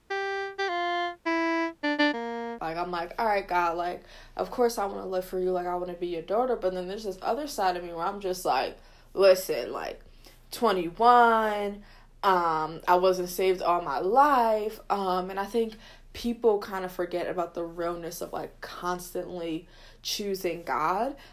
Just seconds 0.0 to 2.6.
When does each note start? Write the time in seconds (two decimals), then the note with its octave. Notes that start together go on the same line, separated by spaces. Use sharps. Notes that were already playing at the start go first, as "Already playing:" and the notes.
0.10 G4
0.59 G4
0.69 F4
1.26 E4
1.84 D4
1.99 D4
2.14 A#3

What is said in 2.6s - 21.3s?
Like I'm like, all right, God, like of course I want to live for you, like I want to be your daughter. But then there's this other side of me where I'm just like, listen, like 21, um, I wasn't saved all my life, um, and I think people kind of forget about the realness of like constantly choosing God.